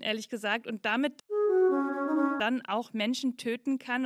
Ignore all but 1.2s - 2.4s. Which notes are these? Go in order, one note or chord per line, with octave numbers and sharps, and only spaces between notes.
G#4
F#4
C#4
C#4
D#4
C#4